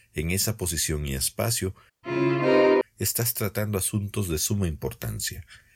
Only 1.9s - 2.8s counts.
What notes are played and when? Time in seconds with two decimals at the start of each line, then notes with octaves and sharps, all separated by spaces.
2.06 C#3 E4 F4
2.41 C4 D#4 F4 G4 A#4 B4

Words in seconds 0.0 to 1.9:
en esa posición y espacio,